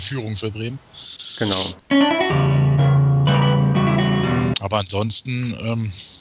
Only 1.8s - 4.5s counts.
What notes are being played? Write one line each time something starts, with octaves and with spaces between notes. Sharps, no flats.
C#4
D4
E4
F#4
E2 C#3 G3 G4
E2 C#3 A#4
E2 C#3 G3 B4
A#4
B4
E2 C#3 G3 F#4
E4
F#4
E2 B2 G3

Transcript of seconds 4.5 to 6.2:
Aber ansonsten ähm,